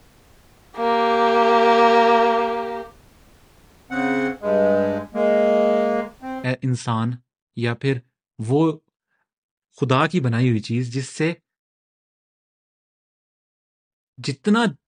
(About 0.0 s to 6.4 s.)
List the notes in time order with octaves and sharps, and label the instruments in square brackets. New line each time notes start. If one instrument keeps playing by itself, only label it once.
[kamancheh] A#3 G4
[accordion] C#3 C4 F#5
G2 G#3
G#3 A#3
C4